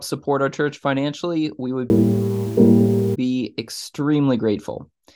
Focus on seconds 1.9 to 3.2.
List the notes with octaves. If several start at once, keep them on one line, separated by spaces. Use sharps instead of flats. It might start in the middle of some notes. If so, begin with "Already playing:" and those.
Already playing: A2 G3 A#3
A2 G3 A#3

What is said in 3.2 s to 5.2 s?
be extremely grateful.